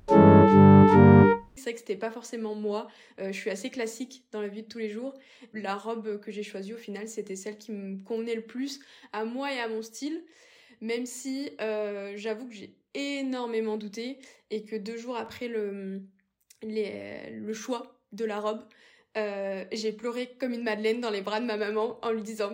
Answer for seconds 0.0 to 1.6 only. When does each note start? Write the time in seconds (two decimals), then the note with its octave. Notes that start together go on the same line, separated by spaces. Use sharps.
0.09 G2 E3 G#3 C#4 A4
0.50 G2 D3 G3
0.90 G2 D3 G3 A#3 A#4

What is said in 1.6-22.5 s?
C'est vrai que c'était pas forcément moi. Euh, je suis assez classique dans la vie de tous les jours. La robe que j'ai choisie au final, c'était celle qui me convenait le plus à moi et à mon style. Même si euh, j'avoue que j'ai énormément douté et que deux jours après le, les, le choix de la robe, euh, j'ai pleuré comme une madeleine dans les bras de ma maman en lui disant